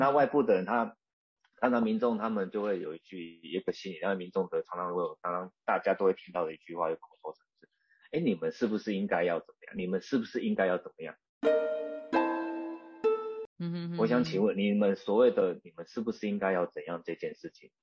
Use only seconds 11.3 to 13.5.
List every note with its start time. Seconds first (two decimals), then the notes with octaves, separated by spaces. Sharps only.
11.43 D4 A#4 D#5
12.13 E4 C5 D#5 A5
13.04 A4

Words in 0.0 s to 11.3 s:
那外部的人他，看到民众他们就会有一句一个心理，然后民众的常常会有，常常大家都会听到的一句话，就口头禅是：哎，你们是不是应该要怎么样？你们是不是应该要怎么样？